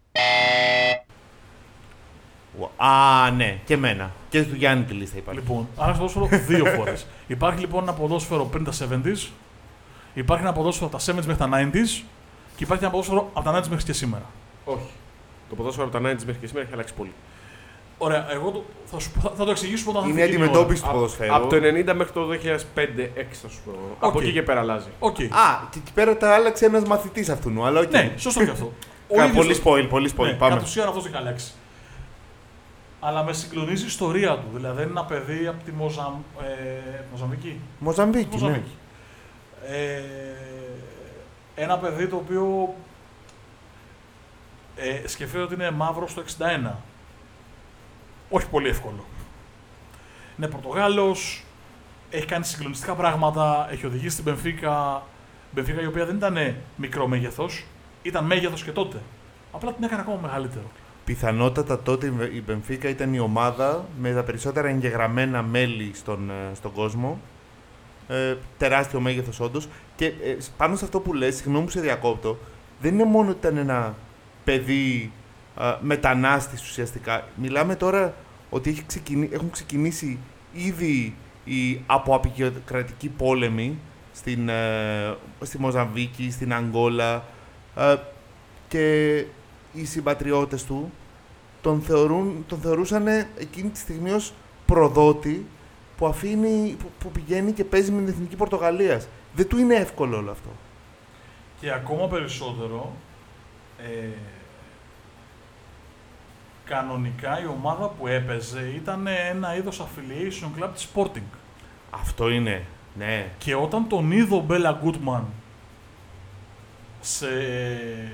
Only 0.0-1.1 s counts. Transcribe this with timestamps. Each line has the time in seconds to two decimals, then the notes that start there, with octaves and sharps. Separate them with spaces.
0.16 D#5 F#5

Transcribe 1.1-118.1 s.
Ου- Α, ναι, και εμένα. Και του Γιάννη τη λίστα υπάρχει. Λοιπόν, άλλαξε το ποδόσφαιρο δύο φορές. Υπάρχει λοιπόν ένα ποδόσφαιρο πριν τα 70s, υπάρχει ένα ποδόσφαιρο από τα 70s μέχρι τα 90s και υπάρχει ένα ποδόσφαιρο από τα 90s μέχρι και σήμερα. Όχι. Το ποδόσφαιρο από τα 90s μέχρι και σήμερα έχει αλλάξει πολύ. Ωραία, εγώ το, θα, σου, πω- θα το εξηγήσω όταν θα Είναι έρθει εκείνη η ώρα. αντιμετώπιση του Από- ποδοσφαίρου. Από το 90 μέχρι το 2005-6 θα σου πω. Από εκεί και πέρα αλλάζει. Οκ. Α, και εκεί πέρα τα άλλαξε ένας μαθητής αυτού, αλλά οκ. Ναι, σωστό και αυτό. Ο Κα- ίδιος Πολύ το- spoil, πολύ spoil. ναι, Πάμε. Κατ' ουσίαν αυτός έχει αλλάξει. Αλλά με συγκλονίζει η ιστορία του. Δηλαδή είναι ένα παιδί από τη Μοζαμ... ε, Μοζαμβική. Μοζαμβίκη, ναι. Μοζαμβίκη. Ε, ένα παιδί το οποίο ε, σκεφτείτε ότι είναι μαύρο στο 61. Όχι πολύ εύκολο. Είναι Πορτογάλος, έχει κάνει συγκλονιστικά πράγματα, έχει οδηγήσει στην Μπενφίκα. Μπενφίκα η οποία δεν ήταν μικρό μέγεθος, ήταν μέγεθος και τότε. Απλά την έκανε ακόμα μεγαλύτερο. Πιθανότατα τότε η Μπενφίκα ήταν η ομάδα με τα περισσότερα εγγεγραμμένα μέλη στον, ε, στον κόσμο. Ε, τεράστιο μέγεθος όντως. Και ε, πάνω σε αυτό που λες, συγγνώμη που σε διακόπτω, δεν είναι μόνο ότι ήταν ένα παιδί ε, μετανάστης ουσιαστικά. Μιλάμε τώρα ότι έχει ξεκινη... έχουν ξεκινήσει ήδη οι αποαπικιοκρατικοί πόλεμοι στην, ε, στη Μοζαμβίκη, στην Αγγόλα ε, και οι συμπατριώτες του τον, θεωρούν, τον θεωρούσαν εκείνη τη στιγμή ως προδότη που, αφήνει, που, που πηγαίνει και παίζει με την Εθνική Πορτογαλίας. Δεν του είναι εύκολο όλο αυτό. Και ακόμα περισσότερο, ε, κανονικά η ομάδα που έπαιζε ήταν ένα είδος affiliation club της Sporting. Αυτό είναι, ναι. Και όταν τον είδε ο Μπέλα Γκούτμαν σε,